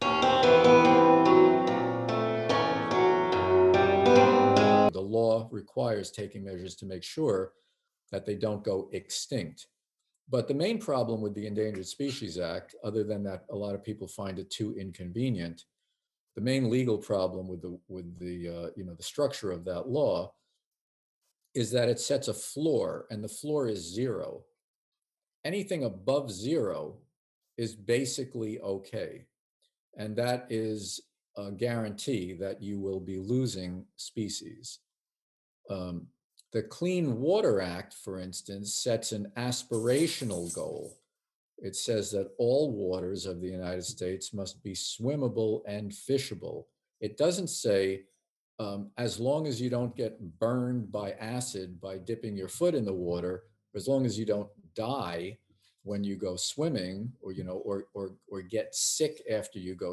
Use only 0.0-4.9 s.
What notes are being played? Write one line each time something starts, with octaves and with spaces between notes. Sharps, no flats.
D#2 C#4
C4
E3 B3
B3
G2 C4
F#3
A#2
A3
E2 C#4
F#3
F#2
G3
B3
G#2 C4
G#3